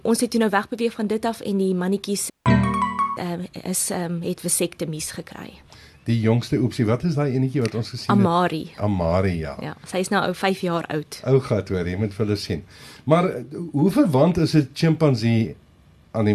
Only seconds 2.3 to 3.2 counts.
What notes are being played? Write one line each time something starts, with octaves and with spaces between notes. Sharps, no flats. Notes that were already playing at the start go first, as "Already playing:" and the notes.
E2 B2 G3 A#3 B5
C#6
C#6
B5
C#6